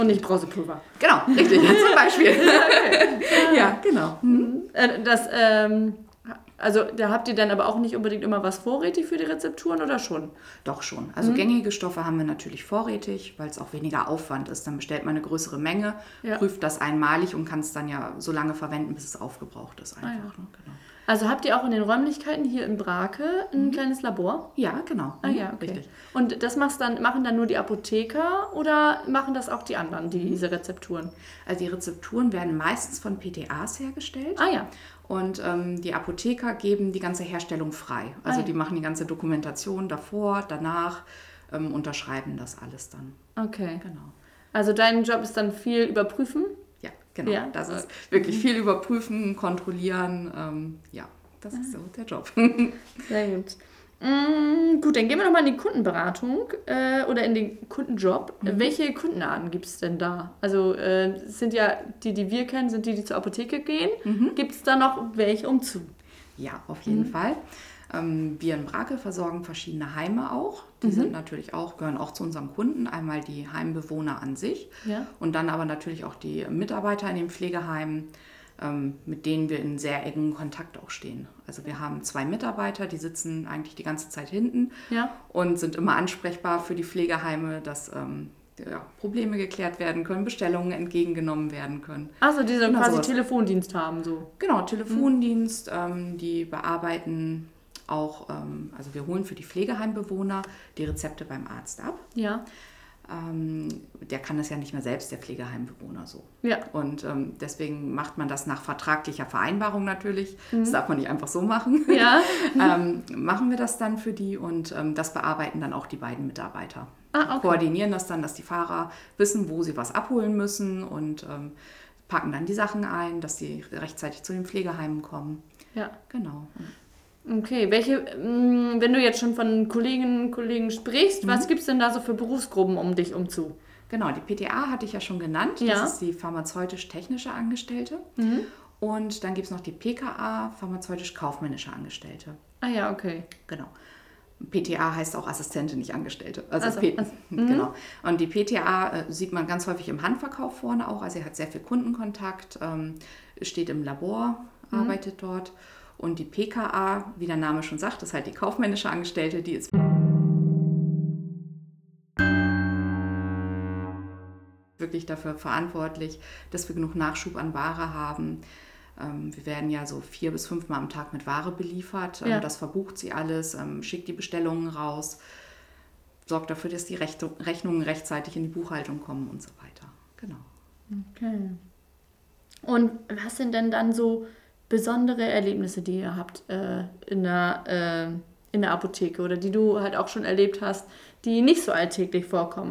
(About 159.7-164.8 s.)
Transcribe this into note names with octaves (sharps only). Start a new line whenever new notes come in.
D#3 F3 G3
F#2 D4 G6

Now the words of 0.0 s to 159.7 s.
Und nicht Brausepulver. Genau, richtig, zum Beispiel. ja, ja, genau. Mhm. Äh, das, ähm, also da habt ihr dann aber auch nicht unbedingt immer was vorrätig für die Rezepturen oder schon? Doch schon. Also mhm. gängige Stoffe haben wir natürlich vorrätig, weil es auch weniger Aufwand ist. Dann bestellt man eine größere Menge, ja. prüft das einmalig und kann es dann ja so lange verwenden, bis es aufgebraucht ist einfach. Ah, ja. ne? genau. Also habt ihr auch in den Räumlichkeiten hier in Brake ein mhm. kleines Labor? Ja, genau. Ah ja, okay. Richtig. Und das machst dann, machen dann nur die Apotheker oder machen das auch die anderen, die, diese Rezepturen? Also die Rezepturen werden meistens von PTAs hergestellt. Ah ja. Und ähm, die Apotheker geben die ganze Herstellung frei. Also ah, ja. die machen die ganze Dokumentation davor, danach, ähm, unterschreiben das alles dann. Okay. Genau. Also dein Job ist dann viel überprüfen? Genau, ja. das ist wirklich viel überprüfen, kontrollieren, ähm, ja. das ist so der Job. Sehr gut. Mm, gut, dann gehen wir nochmal in die Kundenberatung äh, oder in den Kundenjob. Mhm. Welche Kundenarten gibt es denn da? Also äh, sind ja die, die wir kennen, sind die, die zur Apotheke gehen. Mhm. Gibt es da noch welche umzu? Ja, auf jeden mhm. Fall. Ähm, wir in Brake versorgen verschiedene Heime auch. Die mhm. sind natürlich auch, gehören auch zu unseren Kunden. Einmal die Heimbewohner an sich ja. und dann aber natürlich auch die Mitarbeiter in den Pflegeheimen, ähm, mit denen wir in sehr engen Kontakt auch stehen. Also wir haben zwei Mitarbeiter, die sitzen eigentlich die ganze Zeit hinten ja. und sind immer ansprechbar für die Pflegeheime, dass ähm, ja, Probleme geklärt werden können, Bestellungen entgegengenommen werden können. Also die so genau, quasi sowas. Telefondienst haben so. Genau, Telefondienst, mhm. die bearbeiten auch, ähm, also wir holen für die Pflegeheimbewohner die Rezepte beim Arzt ab. Ja. Ähm, der kann das ja nicht mehr selbst, der Pflegeheimbewohner so. Ja. Und ähm, deswegen macht man das nach vertraglicher Vereinbarung natürlich. Mhm. Das darf man nicht einfach so machen. Ja. ähm, machen wir das dann für die und ähm, das bearbeiten dann auch die beiden Mitarbeiter. Ah, okay. Koordinieren das dann, dass die Fahrer wissen, wo sie was abholen müssen und ähm, packen dann die Sachen ein, dass sie rechtzeitig zu den Pflegeheimen kommen. Ja. Genau. Okay, welche, mm, wenn du jetzt schon von Kolleginnen und Kollegen sprichst, mhm. was gibt es denn da so für Berufsgruppen um dich umzu? Genau, die PTA hatte ich ja schon genannt. Ja. Das ist die pharmazeutisch-technische Angestellte. Mhm. Und dann gibt es noch die PKA, pharmazeutisch-kaufmännische Angestellte. Ah ja, okay. Genau. PTA heißt auch Assistentin, nicht Angestellte. Also, also, also genau. Und die PTA äh, sieht man ganz häufig im Handverkauf vorne auch. Also er hat sehr viel Kundenkontakt, ähm, steht im Labor, mhm. arbeitet dort. Und die PKA, wie der Name schon sagt, ist halt die kaufmännische Angestellte, die ist